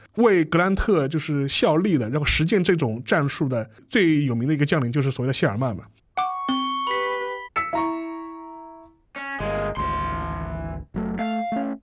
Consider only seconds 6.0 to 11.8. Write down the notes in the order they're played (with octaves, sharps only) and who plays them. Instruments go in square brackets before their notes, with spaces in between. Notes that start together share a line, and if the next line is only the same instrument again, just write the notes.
[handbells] F#5 D6 [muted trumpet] C#6
[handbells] C4 [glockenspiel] G7
[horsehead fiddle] G4 B4 [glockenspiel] B5 B6
[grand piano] E6 B6 C#7 E7
E4 A#5 C#6
[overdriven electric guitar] C#4
[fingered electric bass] G1 [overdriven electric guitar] G#3 A#3
[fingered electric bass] G#1 D2 [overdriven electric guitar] E3 C6
[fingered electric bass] F#1 F#3 A3
[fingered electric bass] A3 [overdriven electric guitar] F5
[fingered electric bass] A3 C#4